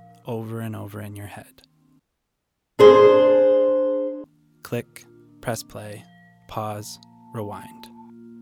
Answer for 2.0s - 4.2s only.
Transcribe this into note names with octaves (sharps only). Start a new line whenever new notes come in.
D4 G#4 C5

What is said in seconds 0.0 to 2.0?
over and over in your head.